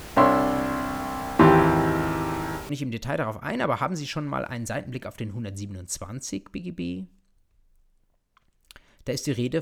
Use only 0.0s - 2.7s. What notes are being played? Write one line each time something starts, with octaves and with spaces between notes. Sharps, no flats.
C2 D4 C#5 E5 C6
G#1 D#2 E3 G4 C6 D6